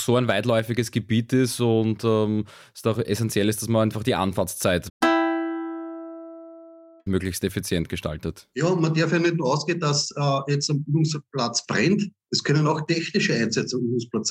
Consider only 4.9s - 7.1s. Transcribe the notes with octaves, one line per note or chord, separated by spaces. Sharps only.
E4 G5